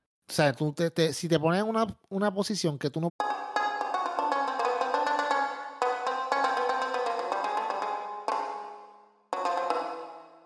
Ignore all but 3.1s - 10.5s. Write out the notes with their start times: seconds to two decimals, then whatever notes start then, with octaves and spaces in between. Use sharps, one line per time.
3.20 G#4
3.30 G4
3.56 G#4
3.81 G4
3.94 F#4
4.06 F4
4.19 D4
4.32 C#4
4.48 C4
4.59 A#3
4.65 B3
4.81 C4
4.94 D4
5.06 D4
5.19 D4
5.31 C#4
5.82 B3
6.07 C4
6.32 C#4
6.44 C4
6.57 B3
6.69 C4
6.82 C4
6.94 B3
7.06 A#3
7.19 F#3
7.32 G3
7.44 G#3
7.57 A3
7.70 G3
7.82 G#3
8.28 A3
8.32 G#3
9.33 F#3
9.45 F3
9.57 F#3
9.70 E3